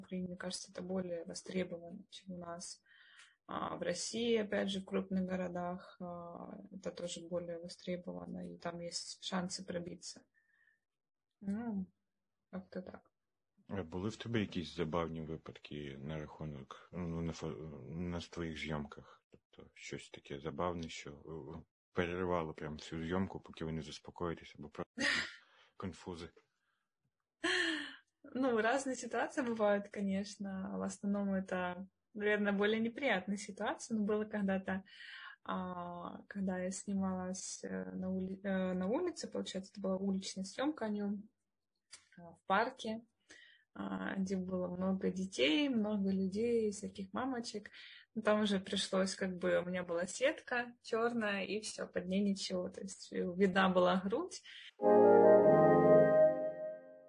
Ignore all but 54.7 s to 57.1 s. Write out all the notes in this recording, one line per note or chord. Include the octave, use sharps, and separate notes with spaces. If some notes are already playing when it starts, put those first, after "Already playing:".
A#2 G3 A#3 D4 G#4 C5 D#5
C5
A#4 D5
C5 D#5
F2 D#3 G#3 C4 C5 D#5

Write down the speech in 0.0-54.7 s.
Украине, мне кажется, это более востребовано, чем у нас. А в России, опять же, в крупных городах а, это тоже более востребовано, и там есть шансы пробиться. Ну, как-то так. А були в тебе якісь забавні випадки на рахунок ну, на, на твоїх зйомках? Тобто щось таке забавне, що переривало прям всю зйомку, поки ви не заспокоїтесь, або просто конфузи. Ну, разные ситуации бывают, конечно. В основном это, наверное, более неприятные ситуации. Но было когда-то, а, когда я снималась э, на, ули... Э, на улице, получается, это была уличная съемка, они в парке, а, где было много детей, много людей, всяких мамочек. Но там уже пришлось, как бы, у меня была сетка черная, и все, под ней ничего. То есть видна была грудь.